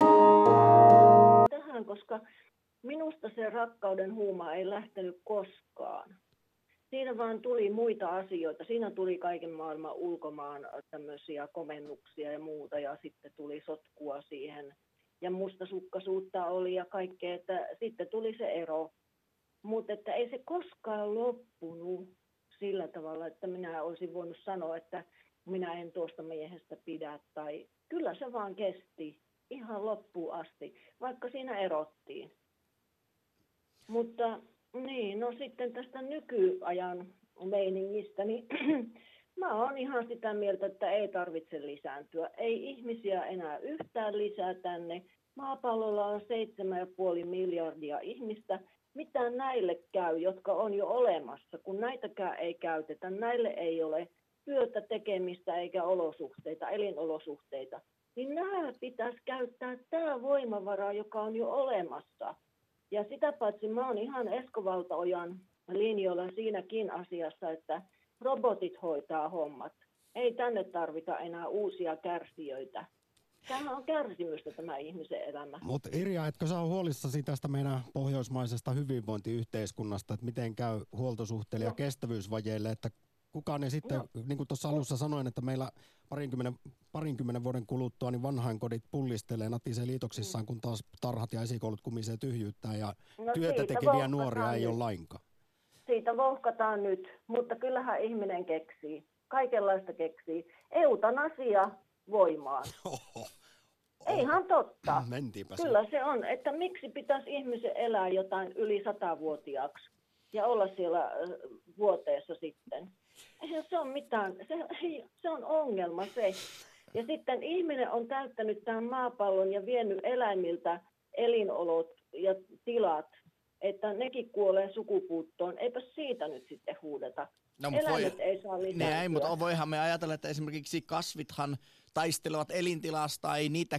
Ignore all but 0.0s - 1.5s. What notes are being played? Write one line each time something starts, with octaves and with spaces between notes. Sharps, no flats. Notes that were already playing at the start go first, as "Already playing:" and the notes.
G#3 D#4
A#2
G#3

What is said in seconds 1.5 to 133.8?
tähän, koska minusta se rakkauden huuma ei lähtenyt koskaan. Siinä vaan tuli muita asioita. Siinä tuli kaiken maailman ulkomaan tämmöisiä komennuksia ja muuta ja sitten tuli sotkua siihen. Ja mustasukkaisuutta oli ja kaikkea, että sitten tuli se ero. Mutta että ei se koskaan loppunut sillä tavalla, että minä olisin voinut sanoa, että minä en tuosta miehestä pidä. Tai kyllä se vaan kesti ihan loppuun asti, vaikka siinä erottiin. Mutta niin, no sitten tästä nykyajan meiningistä, niin mä oon ihan sitä mieltä, että ei tarvitse lisääntyä. Ei ihmisiä enää yhtään lisää tänne. Maapallolla on 7,5 miljardia ihmistä. Mitä näille käy, jotka on jo olemassa, kun näitäkään ei käytetä? Näille ei ole työtä tekemistä eikä olosuhteita, elinolosuhteita. Niin nämä pitäisi käyttää tämä voimavara, joka on jo olemassa. Ja sitä paitsi mä oon ihan Esko Valtaojan linjoilla siinäkin asiassa, että robotit hoitaa hommat. Ei tänne tarvita enää uusia kärsijöitä. Tämä on kärsimystä tämä ihmisen elämä. Mutta Irja, etkö sä ole huolissasi tästä meidän pohjoismaisesta hyvinvointiyhteiskunnasta, että miten käy huoltosuhteelle ja kestävyysvajeille, että kukaan ei sitten, no. niin kuin tuossa alussa sanoin, että meillä parinkymmenen, parinkymmenen vuoden kuluttua niin vanhainkodit pullistelee natisee liitoksissaan, kun taas tarhat ja esikoulut kumisee tyhjyyttää ja No työtä tekeviä nuoria ei nyt. ole lainkaan. Siitä vohkataan nyt, mutta kyllähän ihminen keksii. Kaikenlaista keksii. Eutanasia voimaan. Oho, Eihan totta. mentiinpä. Kyllä se on, että miksi pitäisi ihmisen elää jotain yli satavuotiaaksi ja olla siellä vuoteessa sitten. Eihän se on mitään, se, ei, se on ongelma se. Ja sitten ihminen on täyttänyt tämän maapallon ja vienyt eläimiltä elinolot ja tilat, että nekin kuolee sukupuuttoon. Eipä siitä nyt sitten huudeta. No, mutta voi- Eläimet ei saa lisääntyä. Ne ei, mutta voihan me ajatella, että esimerkiksi kasvithan taistelevat elintilasta, ei niitä